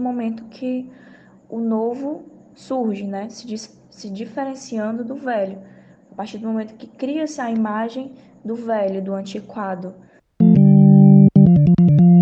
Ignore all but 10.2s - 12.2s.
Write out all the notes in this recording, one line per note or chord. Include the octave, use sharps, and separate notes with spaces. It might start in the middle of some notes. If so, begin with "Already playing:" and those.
F3 A3
D3 G3
D3 G3
F3
D3
F3
F3
D3
F3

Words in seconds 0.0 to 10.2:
momento que o novo surge, né? Se, se diferenciando do velho. Partir do momento que cria-se a imagem do velho, do antiquado,